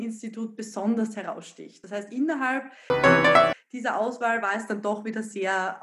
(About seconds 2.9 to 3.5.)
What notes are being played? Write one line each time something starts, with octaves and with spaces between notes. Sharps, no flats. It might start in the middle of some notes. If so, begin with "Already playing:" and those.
Already playing: C#2 B4
C3 E3 C#5
D5
E5